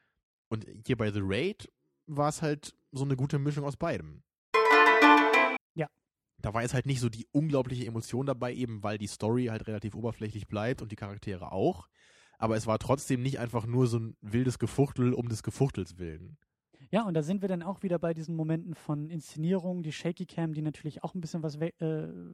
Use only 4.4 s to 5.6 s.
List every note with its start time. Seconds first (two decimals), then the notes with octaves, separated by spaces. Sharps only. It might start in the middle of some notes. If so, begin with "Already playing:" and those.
4.54 A3 C6
4.65 B5
4.71 D4 F4 A4
4.86 A3 B5
5.02 D4 F4 A4
5.17 A3
5.33 C4 E4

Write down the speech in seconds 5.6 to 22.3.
Ja. Da war jetzt halt nicht so die unglaubliche Emotion dabei, eben weil die Story halt relativ oberflächlich bleibt und die Charaktere auch. Aber es war trotzdem nicht einfach nur so ein wildes Gefuchtel um des Gefuchtels willen. Ja, und da sind wir dann auch wieder bei diesen Momenten von Inszenierung, die Shaky Cam, die natürlich auch ein bisschen was we äh,